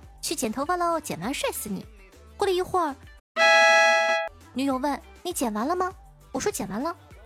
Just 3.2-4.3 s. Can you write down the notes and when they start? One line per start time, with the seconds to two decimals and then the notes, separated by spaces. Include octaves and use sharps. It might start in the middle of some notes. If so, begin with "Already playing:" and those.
3.37 E5 G#5